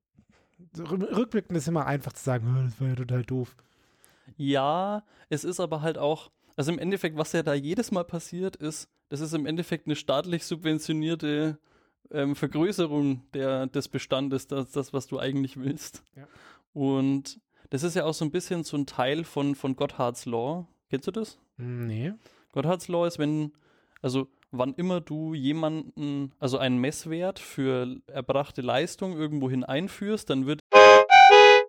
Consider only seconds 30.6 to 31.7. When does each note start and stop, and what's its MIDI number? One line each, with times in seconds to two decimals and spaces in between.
30.74 30.98 68
30.74 30.98 72
30.74 30.98 75
31.11 31.28 78
31.11 31.28 79
31.31 31.57 68
31.31 31.57 71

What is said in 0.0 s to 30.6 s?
Rückblickend ist immer einfach zu sagen, "Oh, das war ja total doof. Ja, es ist aber halt auch, also im Endeffekt, was ja da jedes Mal passiert ist, das ist im Endeffekt eine staatlich subventionierte ähm, Vergrößerung der, des Bestandes, das, das, was du eigentlich willst. Ja. Und das ist ja auch so ein bisschen so ein Teil von, von Gotthards Law. Kennst du das? Nee. Gotthards Law ist, wenn, also wann immer du jemanden, also einen Messwert für erbrachte Leistung irgendwohin einführst, dann wird